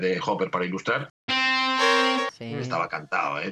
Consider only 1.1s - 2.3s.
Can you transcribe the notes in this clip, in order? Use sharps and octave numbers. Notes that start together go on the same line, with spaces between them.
C4
A#4 C#5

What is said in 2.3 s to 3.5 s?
Sí. Estaba cantado, ¿eh?